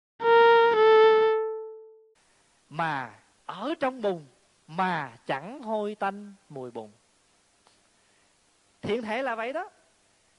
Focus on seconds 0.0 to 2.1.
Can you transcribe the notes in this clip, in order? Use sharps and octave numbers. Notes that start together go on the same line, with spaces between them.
A#4
A4